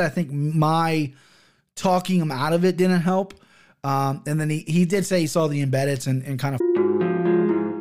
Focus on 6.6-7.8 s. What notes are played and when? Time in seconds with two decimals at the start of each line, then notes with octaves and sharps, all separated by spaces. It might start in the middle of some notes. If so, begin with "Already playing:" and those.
Already playing: F4 F#4
6.76 G#2 F#4
7.01 F3
7.25 G#3 F4
7.49 G#2 E4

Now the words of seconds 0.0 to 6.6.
I think my talking him out of it didn't help. Um, and then he, he did say he saw the embeddeds and, and kind of